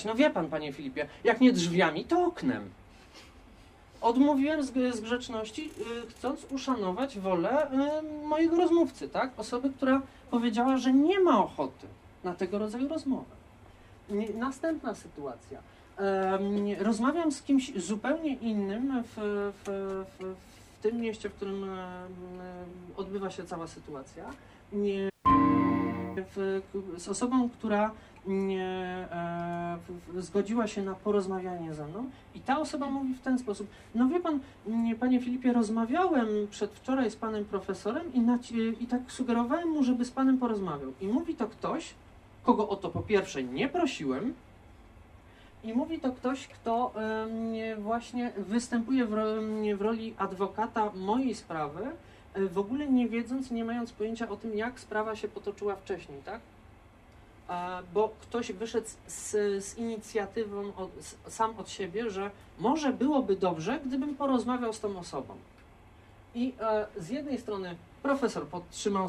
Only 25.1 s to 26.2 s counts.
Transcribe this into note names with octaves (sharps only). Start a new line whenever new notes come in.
F#2 A#2 C#4 D#4 C6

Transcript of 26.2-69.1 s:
z osobą, która nie, e, zgodziła się na porozmawianie ze mną i ta osoba mówi w ten sposób, no wie pan, nie, panie Filipie, rozmawiałem przedwczoraj z panem profesorem i, na, i tak sugerowałem mu, żeby z panem porozmawiał. I mówi to ktoś, kogo o to po pierwsze nie prosiłem, i mówi to ktoś, kto właśnie występuje w roli adwokata mojej sprawy, w ogóle nie wiedząc, nie mając pojęcia o tym, jak sprawa się potoczyła wcześniej, tak? Bo ktoś wyszedł z, z inicjatywą od, sam od siebie, że może byłoby dobrze, gdybym porozmawiał z tą osobą. I e, z jednej strony profesor podtrzymał